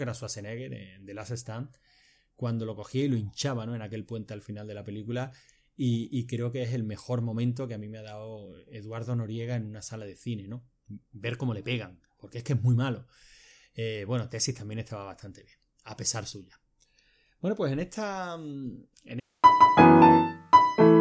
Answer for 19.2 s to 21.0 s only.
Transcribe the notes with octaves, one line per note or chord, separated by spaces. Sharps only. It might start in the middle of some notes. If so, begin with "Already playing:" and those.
B5
B5
F#2 E3 B3 G#5
A5
B5
E3 A3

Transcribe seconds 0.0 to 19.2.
que era Schwarzenegger en The Last Stand, cuando lo cogía y lo hinchaba, ¿no? En aquel puente al final de la película. Y, creo que es el mejor momento que a mí me ha dado Eduardo Noriega en una sala de cine, ¿no? Ver cómo le pegan, porque es que es muy malo. Eh, bueno, Tesis también estaba bastante bien a pesar suya. Bueno, pues en esta, en